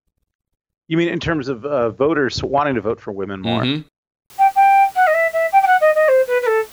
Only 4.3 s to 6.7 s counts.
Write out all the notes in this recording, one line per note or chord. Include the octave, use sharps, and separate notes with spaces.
G5
G5
F#5
D#5
E5
E5
G5
G5
F#5
D#5
D#5
C5
B4
B4
A4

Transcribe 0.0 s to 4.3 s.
You mean in terms of uh, voters wanting to vote for women more? Mm-hmm.